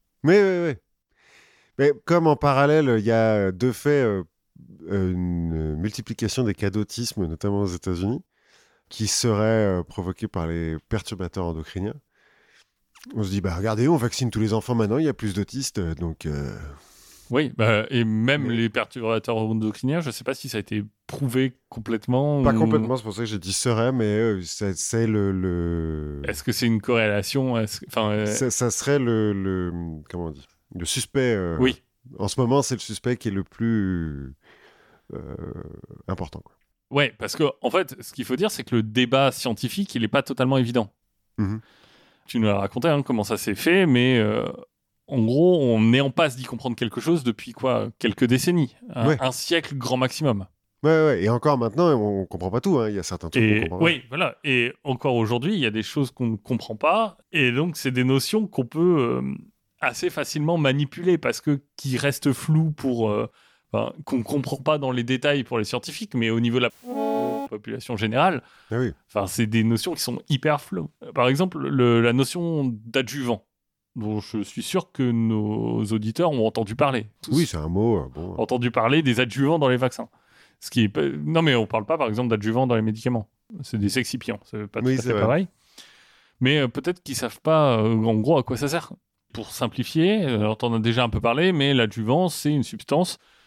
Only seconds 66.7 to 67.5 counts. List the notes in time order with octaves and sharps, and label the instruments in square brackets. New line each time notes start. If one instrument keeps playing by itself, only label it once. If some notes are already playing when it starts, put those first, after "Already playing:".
[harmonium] B3
A3 C#4
B2